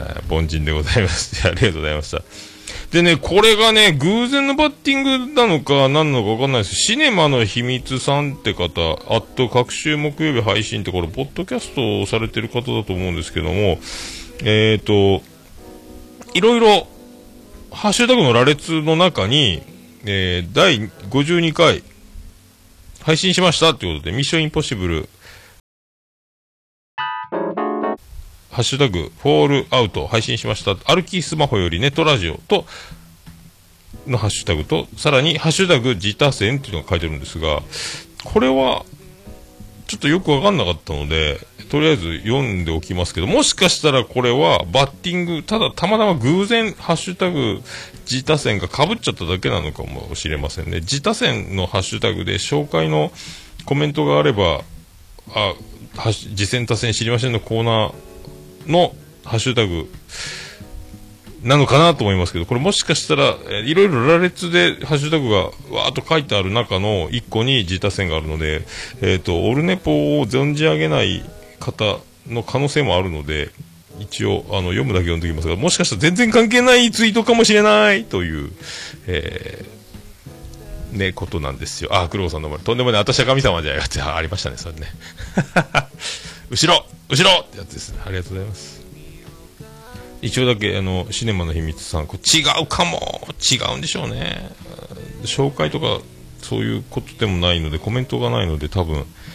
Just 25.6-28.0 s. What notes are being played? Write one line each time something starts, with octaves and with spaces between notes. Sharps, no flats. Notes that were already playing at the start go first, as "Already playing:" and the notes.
A5 B5 D#6 F#6 G6
F3 G3 G#3 D#4 E4 C#5
A3 D4 F4 F#4 G#4
G#3 A3 C#4 D#4 F#4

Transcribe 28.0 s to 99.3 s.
ハッシュタグ、フォールアウト配信しました。歩きスマホよりネットラジオと、のハッシュタグと、さらに、ハッシュタグ自他戦っていうのが書いてるんですが、これは、ちょっとよくわかんなかったので、とりあえず読んでおきますけど、もしかしたらこれはバッティング、ただたまたま偶然、ハッシュタグ、自他戦が被っちゃっただけなのかもしれませんね。自他戦のハッシュタグで紹介のコメントがあれば、あ、はし次戦他戦知りませんのコーナーのハッシュタグ、なのかなと思いますけど、これもしかしたら、えーいろいろ羅列でハッシュタグが わーっと書いてある中の1個に自他線があるので、えっ、と、オルネポを存じ上げない方の可能性もあるので、一応、あの、読むだけ読んでおきますが、もしかしたら全然関係ないツイートかもしれないという、えー、ね、ことなんですよ。あ、黒さんの前、とんでもない、私は神様じゃやってありましたね、それね。後ろ後ろってやつですね。ありがとうございます。一応だけ、あの、シネマの秘密さん、こ違うかも違うんでしょうね。紹介とか、そういうことでもないので、コメントがないので、多分、